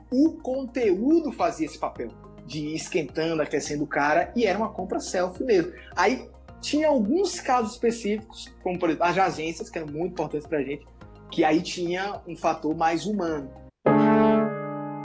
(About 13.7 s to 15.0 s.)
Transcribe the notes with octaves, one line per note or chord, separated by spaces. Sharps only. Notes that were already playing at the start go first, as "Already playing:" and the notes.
D3 G#3 A3 D4 G#4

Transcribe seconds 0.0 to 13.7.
O conteúdo fazia esse papel de ir esquentando, aquecendo o cara, e era uma compra self mesmo. Aí, tinha alguns casos específicos, como por exemplo, as agências, que eram muito importantes pra gente, que aí tinha um fator mais humano.